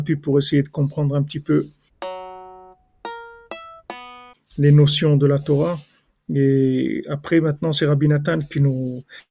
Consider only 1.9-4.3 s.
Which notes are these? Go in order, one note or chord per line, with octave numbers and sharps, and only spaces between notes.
F#3
A#4
E5
B3